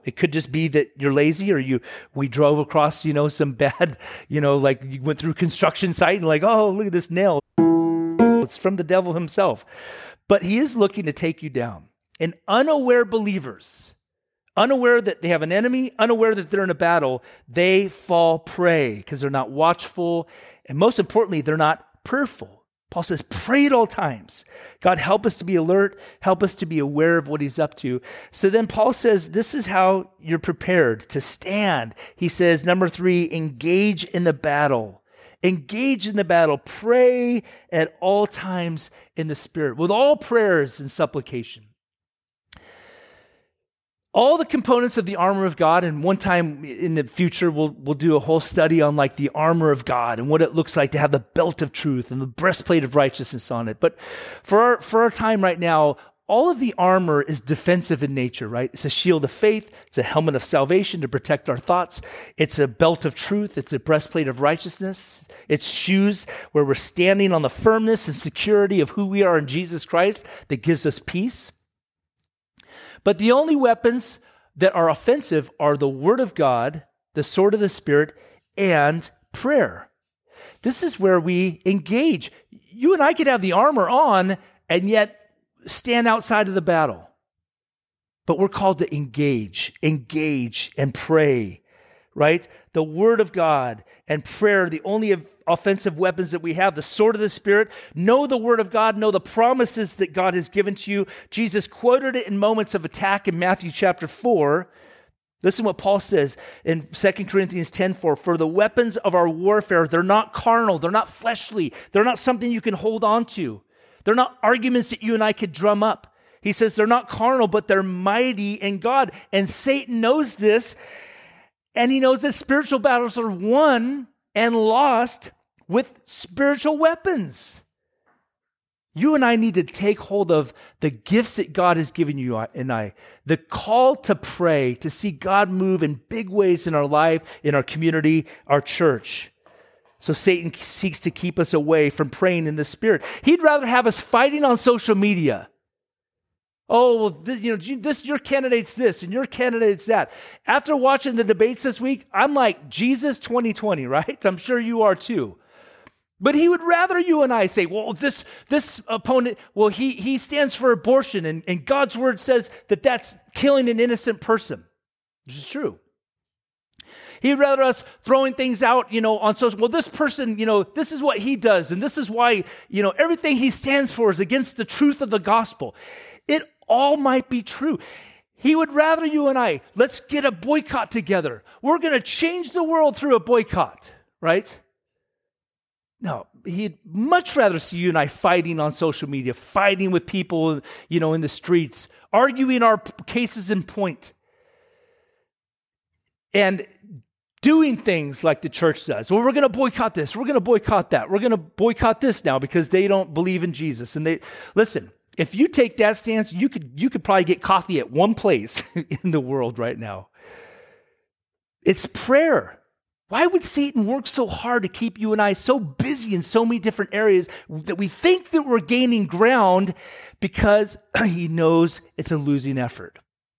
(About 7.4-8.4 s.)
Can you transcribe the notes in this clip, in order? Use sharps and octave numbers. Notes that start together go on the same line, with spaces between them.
E3
A#3